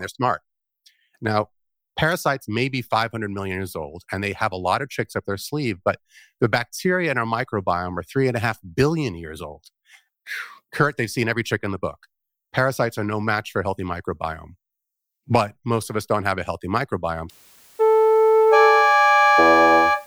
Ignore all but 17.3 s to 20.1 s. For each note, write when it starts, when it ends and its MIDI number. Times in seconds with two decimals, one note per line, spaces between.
17.80 18.87 69
18.52 19.93 74
18.52 19.93 80
19.38 19.81 40